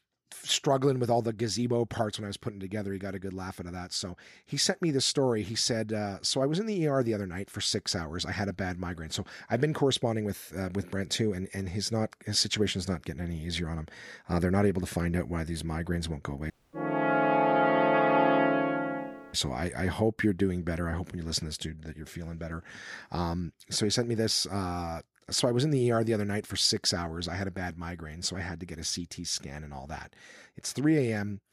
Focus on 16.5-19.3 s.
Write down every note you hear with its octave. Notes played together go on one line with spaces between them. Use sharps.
D#3 F3 A3 C#4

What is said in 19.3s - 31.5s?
So I I hope you're doing better. I hope when you listen to this dude that you're feeling better. Um, so he sent me this uh, so I was in the ER the other night for six hours. I had a bad migraine, so I had to get a CT scan and all that. It's 3 a.m.